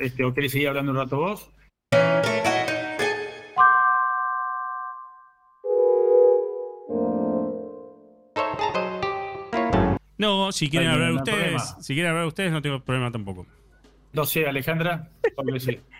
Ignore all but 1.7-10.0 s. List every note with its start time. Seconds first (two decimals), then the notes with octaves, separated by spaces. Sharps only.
1.92 E3 C#4 D#4 E4
2.23 A3 A#4
2.45 E4 F#4 D#5
2.68 D#4
2.99 G#4 A4 G#5
3.56 F#5 C6 D6 G6
5.66 F#4 G#4 A#4 B4
6.89 F2 A2 A3 A#3 D4 C5
8.36 D#4 A4 C5 C#5 E5
8.59 G#4 A5 A#5
8.74 F#3 C5 D#5
9.03 G4
9.53 A#3 E4 F4 C#5
9.73 G#1 F#2 A2 A3 C#4 A5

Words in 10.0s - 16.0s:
No, si quieren hablar ustedes, si quieren hablar ustedes no tengo problema tampoco. No sé, Alejandra, sí.